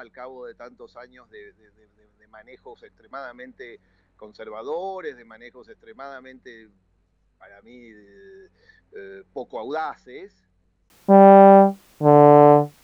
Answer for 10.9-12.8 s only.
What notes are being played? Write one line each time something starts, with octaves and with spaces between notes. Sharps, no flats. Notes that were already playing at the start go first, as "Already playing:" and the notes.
G3
D3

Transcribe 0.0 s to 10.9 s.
Al cabo de tantos años de, de- de- de- de manejos extremadamente conservadores, de manejos extremadamente, para mí, eh, eh, poco audaces,